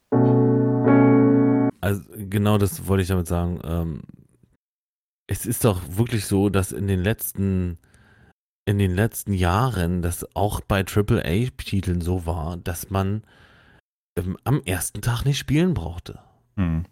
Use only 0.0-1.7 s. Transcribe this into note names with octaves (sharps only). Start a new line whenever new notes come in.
B2 A3 C#4
B2 A3 C#4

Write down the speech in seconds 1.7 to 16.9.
Also genau das wollte ich damit sagen. Ähm, es ist doch wirklich so, dass in den letzten in den letzten Jahren das auch bei AAA-Titeln so war, dass man ähm, am ersten Tag nicht spielen brauchte. Mhm, genau.